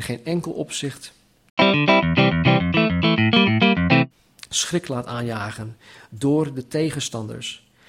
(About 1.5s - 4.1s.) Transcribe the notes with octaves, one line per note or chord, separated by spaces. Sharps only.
G3 C4 E4
D3
G3 C4 E4
E2
C3 E3 G3 C4
E2
C3 E3 G3 C4
F2
E3 A3
F2
E3 A3
A2
G3 A#3
A2
G3 A#3
F2
C3 E3 A3 C4